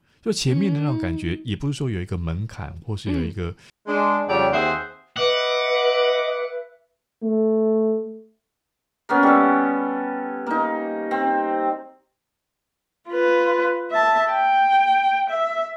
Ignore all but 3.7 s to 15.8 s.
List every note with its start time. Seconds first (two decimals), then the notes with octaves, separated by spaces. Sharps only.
3.86 G#3 D4
4.28 F2 C#3 F#3 G3 C#5 D5
4.52 D#2 C4 G#4 C5 E5 F#5
5.16 B4 D#5 E5 F#5 D6
7.23 A3
9.09 A#3 B3 C#4
9.23 G3 A4
10.46 A#3 D#4
11.11 C4
13.09 F4 B4
13.91 E5 A5
14.31 G5
15.30 E5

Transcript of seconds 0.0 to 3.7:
就前面的那种感觉，也不是说有一个门槛，或是有一个